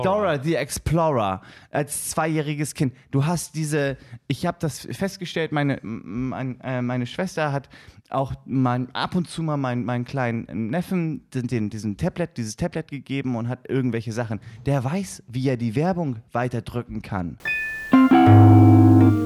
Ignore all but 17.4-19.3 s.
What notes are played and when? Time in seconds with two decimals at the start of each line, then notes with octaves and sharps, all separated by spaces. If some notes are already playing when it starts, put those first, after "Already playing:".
17.45 A6 D#7
17.93 C4 F5
18.11 C4 E4 F#5
18.26 G#2
19.00 A#3